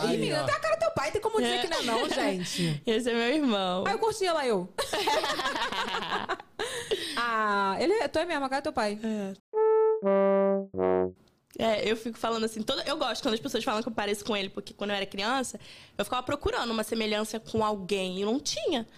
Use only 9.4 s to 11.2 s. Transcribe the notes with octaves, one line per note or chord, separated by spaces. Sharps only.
A4
G3
F#2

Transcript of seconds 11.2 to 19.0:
É, eu fico falando assim, toda, eu gosto quando as pessoas falam que eu pareço com ele, porque quando eu era criança, eu ficava procurando uma semelhança com alguém e não tinha.